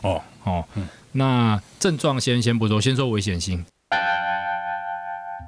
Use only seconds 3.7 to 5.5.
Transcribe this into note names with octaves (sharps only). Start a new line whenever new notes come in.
F5 G5 A5 F#6 G6 A6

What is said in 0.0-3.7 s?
哦，哦，那症状先先不说，先说危险性。